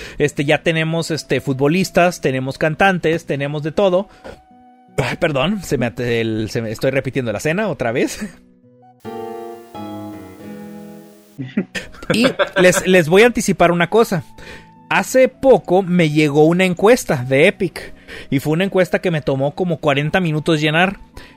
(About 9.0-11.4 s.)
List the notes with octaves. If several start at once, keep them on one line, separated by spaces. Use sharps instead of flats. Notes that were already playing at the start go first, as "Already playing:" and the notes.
A#3 F4 G4 A4
G#2 E5 G#5
F#2
E3 G#3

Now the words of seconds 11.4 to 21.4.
y les, les voy a anticipar una cosa. Hace poco me llegó una encuesta de Epic y fue una encuesta que me tomó como 40 minutos llenar